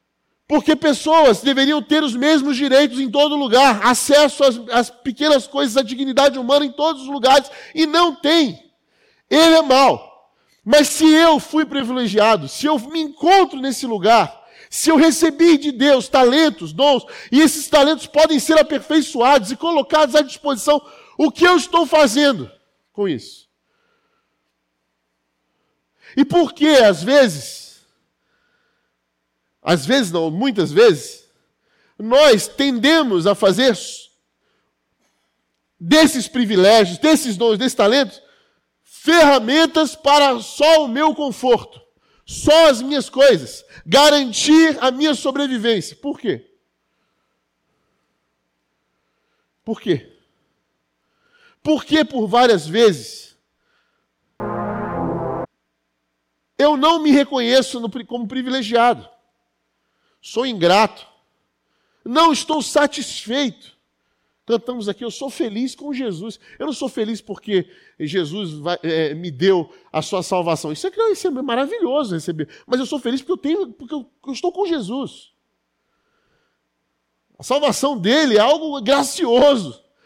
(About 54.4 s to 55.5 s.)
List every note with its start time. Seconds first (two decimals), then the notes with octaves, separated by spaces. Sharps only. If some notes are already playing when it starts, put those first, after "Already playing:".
Already playing: A#2 F3 G#3
54.90 F2 C3 E3